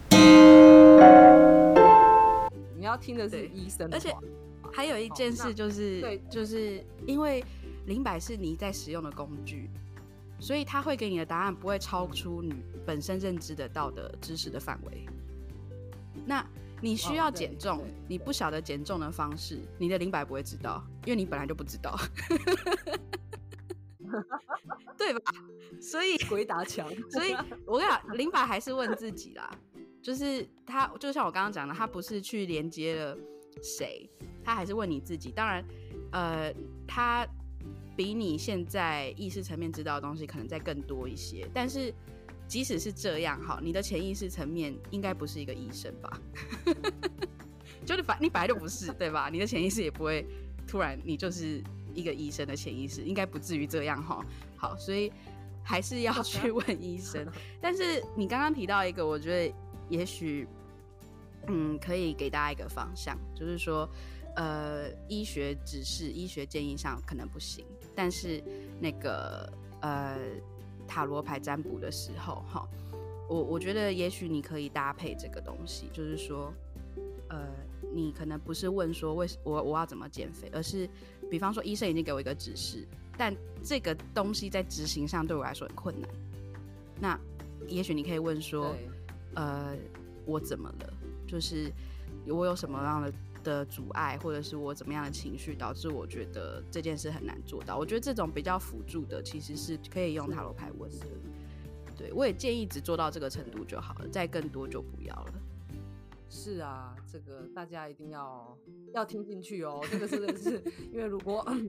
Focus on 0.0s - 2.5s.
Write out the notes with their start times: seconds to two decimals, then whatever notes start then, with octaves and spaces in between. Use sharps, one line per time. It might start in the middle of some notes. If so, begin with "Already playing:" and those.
0.11 F3 D#4 C5
0.98 C#4 F#5
1.76 A4 C5 A5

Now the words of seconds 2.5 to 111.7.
你要听的是医生的。而且还有一件事就是，对，就是因为灵摆是你在使用的工具，所以他会给你的答案不会超出你本身认知的到的知识的范围。那你需要减重，你不晓得减重的方式，你的灵摆不会知道，因为你本来就不知道。对吧？所以鬼打墙，所以我跟你讲，林白还是问自己啦。就是他，就像我刚刚讲的，他不是去连接了谁，他还是问你自己。当然，呃，他比你现在意识层面知道的东西可能再更多一些。但是，即使是这样，哈，你的潜意识层面应该不是一个医生吧？就你反，你本来就不是，对吧？你的潜意识也不会突然，你就是。一个医生的潜意识应该不至于这样哈，好，所以还是要去问医生。但是你刚刚提到一个，我觉得也许嗯可以给大家一个方向，就是说呃医学指示、医学建议上可能不行，但是那个呃塔罗牌占卜的时候哈，我我觉得也许你可以搭配这个东西，就是说呃。你可能不是问说为什我我要怎么减肥，而是比方说医生已经给我一个指示，但这个东西在执行上对我来说很困难。那也许你可以问说，呃，我怎么了？就是我有什么样的的阻碍，或者是我怎么样的情绪导致我觉得这件事很难做到？我觉得这种比较辅助的，其实是可以用塔罗牌问的。对，我也建议只做到这个程度就好了，再更多就不要了。是啊，这个大家一定要要听进去哦。这个真的是，因为如果